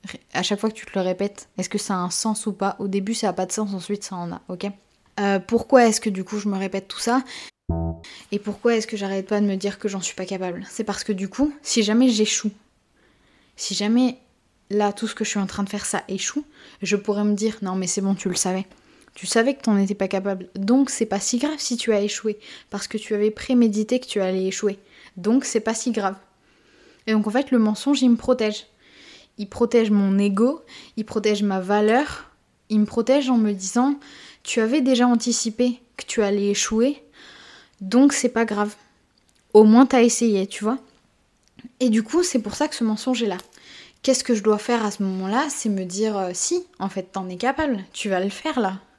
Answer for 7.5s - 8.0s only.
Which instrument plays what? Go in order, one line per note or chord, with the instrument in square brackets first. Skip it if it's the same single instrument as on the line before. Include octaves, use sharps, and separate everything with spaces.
[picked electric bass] E2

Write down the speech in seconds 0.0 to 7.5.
À chaque fois que tu te le répètes, est-ce que ça a un sens ou pas? Au début, ça n'a pas de sens, ensuite, ça en a, ok? Euh, Pourquoi est-ce que du coup, je me répète tout ça?